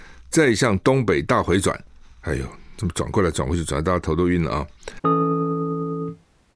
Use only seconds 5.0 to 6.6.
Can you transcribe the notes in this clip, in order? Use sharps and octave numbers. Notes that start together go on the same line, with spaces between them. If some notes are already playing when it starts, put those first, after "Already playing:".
E3 C#4 A4 D#6